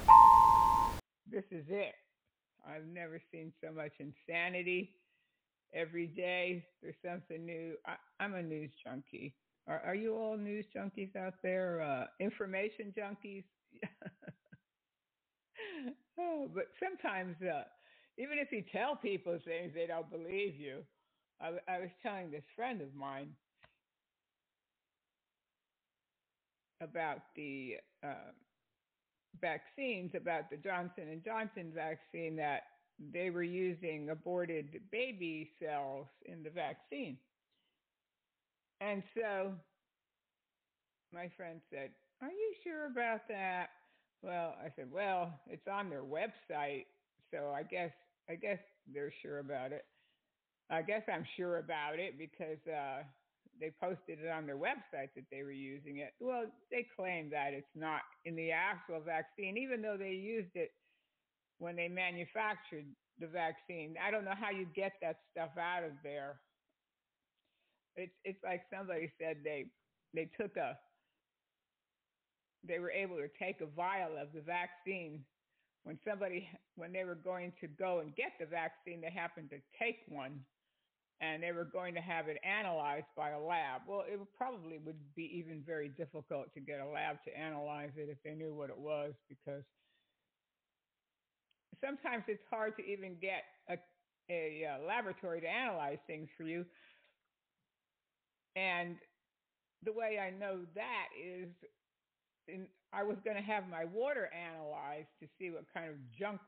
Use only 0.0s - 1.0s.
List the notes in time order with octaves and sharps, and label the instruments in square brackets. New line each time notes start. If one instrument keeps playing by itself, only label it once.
[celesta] A5 A#5 C6